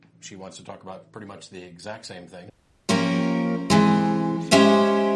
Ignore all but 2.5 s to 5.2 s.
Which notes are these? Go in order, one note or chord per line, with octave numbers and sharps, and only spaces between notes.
F3 A#3 C#4 G4 A#4
C3 E3 G#3
G#3 C#4 G4 C5 E5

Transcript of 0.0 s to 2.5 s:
she wants to talk about pretty much the exact same thing.